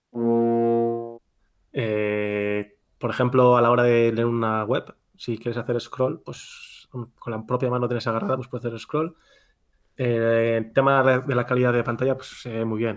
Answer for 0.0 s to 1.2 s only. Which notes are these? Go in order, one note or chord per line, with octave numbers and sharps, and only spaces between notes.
A#2 A#3